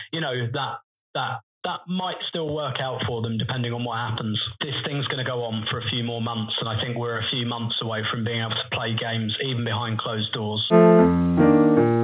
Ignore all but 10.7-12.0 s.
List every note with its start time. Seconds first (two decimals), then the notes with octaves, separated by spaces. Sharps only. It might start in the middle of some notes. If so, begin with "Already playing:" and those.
Already playing: F3 A3
10.99 F2
11.37 D#3 A#3 D4
11.77 A#2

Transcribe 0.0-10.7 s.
you know that that that might still work out for them depending on what happens. This thing's going to go on for a few more months, and I think we're a few months away from being able to play games even behind closed doors.